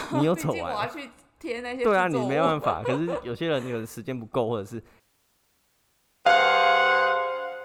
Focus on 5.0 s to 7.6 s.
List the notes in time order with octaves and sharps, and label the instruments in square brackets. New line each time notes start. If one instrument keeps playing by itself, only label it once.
[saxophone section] G2 G#4 F#5 [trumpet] C5 [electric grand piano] F5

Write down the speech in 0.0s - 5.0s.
你有 走完我走完要去贴那些对啊，你没办法。可是有些人可能时间不够，或者是